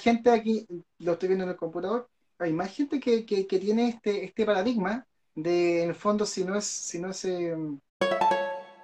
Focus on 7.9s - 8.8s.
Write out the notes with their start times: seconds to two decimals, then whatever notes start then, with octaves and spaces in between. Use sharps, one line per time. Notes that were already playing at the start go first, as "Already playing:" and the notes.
8.01 C#5
8.11 E5
8.21 A5
8.31 C#5